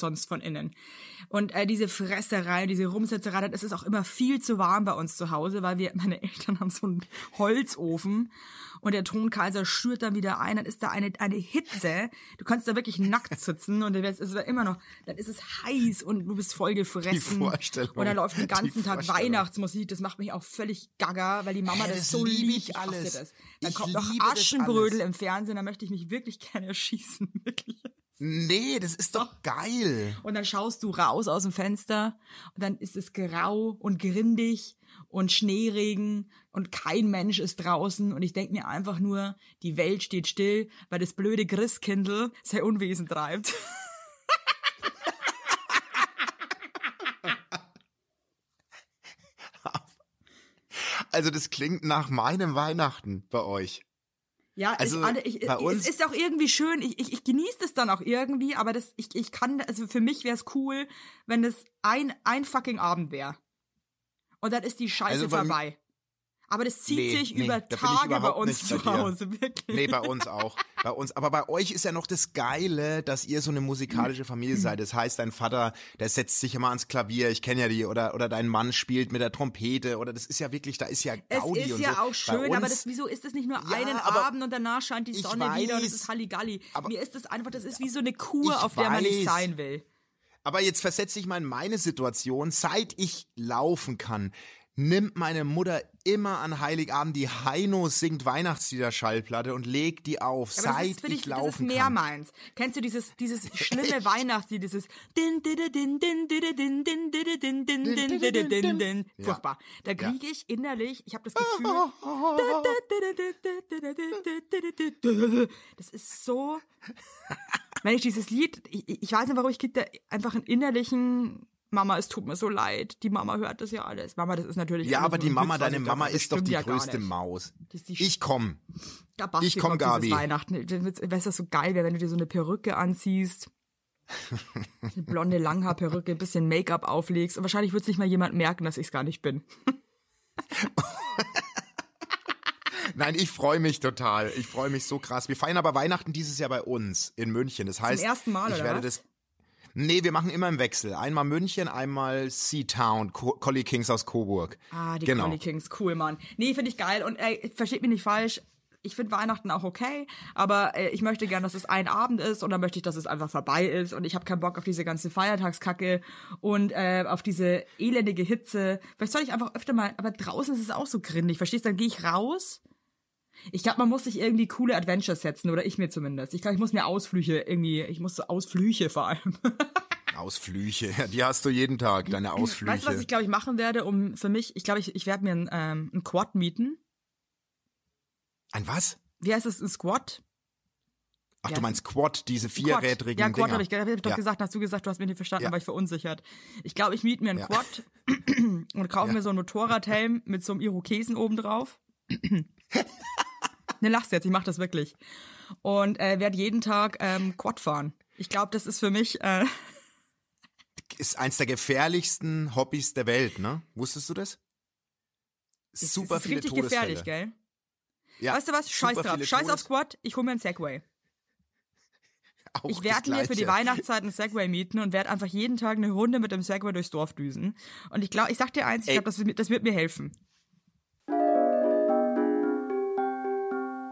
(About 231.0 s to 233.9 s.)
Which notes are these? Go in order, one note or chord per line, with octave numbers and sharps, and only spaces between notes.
D4 F4 G#4 F5
D#5
D5
B3 C5
D#5
D4 F4 G#4
D#5
B3 G5
D4 F4 G#4
C4
G4
C4 G5
G4
C4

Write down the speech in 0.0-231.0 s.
sonst von innen. Und äh, diese Fresserei, diese Rumsitzerei, das ist auch immer viel zu warm bei uns zu Hause, weil wir, meine Eltern haben so einen Holzofen und der Thronkaiser schürt dann wieder ein, dann ist da eine, eine Hitze. Du kannst da wirklich nackt sitzen und es ist immer noch, dann ist es heiß und du bist voll gefressen. Vorstellung. Und dann läuft den ganzen Die Tag. Weihnachtsmusik, das macht mich auch völlig gaga, weil die Mama Hä, das, das so liebt. ich alles. Dann Ich kommt noch Aschenbrödel im Fernsehen, da möchte ich mich wirklich gerne erschießen. Wirklich. Nee, das ist doch geil. Und dann schaust du raus aus dem Fenster und dann ist es grau und grindig und Schneeregen und kein Mensch ist draußen und ich denk mir einfach nur, die Welt steht still, weil das blöde Christkindl sein Unwesen treibt. Also das klingt nach meinem Weihnachten bei euch. Ja, Also, ich, alle- ich, bei uns- es ist auch irgendwie schön. Ich, ich, ich genieße das dann auch irgendwie, aber das, ich, ich kann, also für mich wäre es cool, wenn das ein, ein fucking Abend wäre. Und dann ist die Scheiße Also vorbei. Aber das zieht Nee, sich nee, über Tage bei uns bei zu dir. Hause, wirklich. Nee, bei uns auch. Bei uns. Aber bei euch ist ja noch das Geile, dass ihr so eine musikalische Familie seid. Das heißt, dein Vater, der setzt sich immer ans Klavier, ich kenne ja die, oder, oder dein Mann spielt mit der Trompete, oder das ist ja wirklich, da ist ja Es Gaudi ist und ja so. auch Bei schön, uns, aber das, wieso ist das nicht nur Ja, einen Abend und danach scheint die Sonne wieder und es weiß, ist Halligalli. aber- Mir ist das einfach, das ist wie so eine Kur, auf der man nicht weiß. sein will. Aber jetzt versetze ich mal in meine Situation, seit ich laufen kann, nimmt meine Mutter immer an Heiligabend die Heino singt Weihnachtslieder Schallplatte und legt die auf, das seit ich ich, das ist laufen mehr kann. meins. Kennst du dieses, dieses schlimme Weihnachtslied, dieses din, din, din, din, din, din, din, din, din, din, din, din, din, din, din. Furchtbar. Da kriege ich innerlich, ich habe das Gefühl, Das ist so. Wenn ich dieses Lied, ich, ich weiß nicht warum, ich krieg da einfach einen innerlichen Mama, es tut mir so leid. Die Mama hört das ja alles. Mama, das ist natürlich. Ja, aber die Mama, deine Mama ist doch die ja größte. Maus. Die Ich komm. Ja, Basti Ich komm, Gabi. Weihnachten. Weißt du, so geil wäre, wenn du dir so eine Perücke anziehst. Eine blonde Langhaarperücke, ein bisschen Make-up auflegst. Und wahrscheinlich wird es nicht mal jemand merken, dass ich es gar nicht bin. Nein, ich freue mich total. Ich freue mich so krass. Wir feiern aber Weihnachten dieses Jahr bei uns in München. Das heißt, ersten Mal, ich oder werde das. Nee, wir machen immer im Wechsel. Einmal München, einmal Seatown, Co Collie Kings aus Coburg. Ah, die genau. Collie Kings, cool, Mann. Nee, finde ich geil. Und ey, versteht mich nicht falsch. Ich finde Weihnachten auch okay, aber äh, ich möchte gern, dass es ein Abend ist und dann möchte ich, dass es einfach vorbei ist und ich habe keinen Bock auf diese ganze Feiertagskacke und äh, auf diese elendige Hitze. Vielleicht soll ich einfach öfter mal, aber draußen ist es auch so grindig, verstehst du? Dann gehe ich raus. Ich glaube, man muss sich irgendwie coole Adventures setzen oder ich mir zumindest. Ich glaube, ich muss mir Ausflüche irgendwie, ich muss so Ausflüche vor allem. Ausflüche, ja, die hast du jeden Tag, deine Ausflüche. Weißt du, was ich glaube ich machen werde, um für mich, ich glaube, ich, ich werde mir ein, ähm, ein Quad mieten. Ein was? Wie heißt es, ein Squad? Ach, Ja. du meinst Quad, diese Quad. vierrädrigen Ja, Quad habe ich, hab ich doch Ja. gesagt, hast du gesagt, du hast mich nicht verstanden, Ja. aber ich verunsichert. Ich glaube, ich miete mir einen Ja. Quad und kaufe mir so einen Motorradhelm mit so einem Irokesen oben drauf. ne, lachst jetzt, ich mach das wirklich. Und äh, werde jeden Tag ähm, Quad fahren. Ich glaube, das ist für mich äh, Ist eins der gefährlichsten Hobbys der Welt, ne? Wusstest du das? Super es ist viele richtig Todesfälle. gefährlich, gell? Ja, weißt du was? Scheiß drauf. Scheiß Todes- auf Squad, ich hole mir einen Segway. Auch Ich werde mir für die. Weihnachtszeit einen Segway mieten und werde einfach jeden Tag eine Runde mit dem Segway durchs Dorf düsen. Und ich glaube, ich sag dir eins, ich glaube, das, das wird mir helfen.